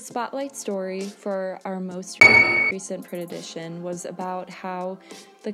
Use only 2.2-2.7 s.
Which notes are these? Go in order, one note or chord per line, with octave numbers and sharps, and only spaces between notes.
C#7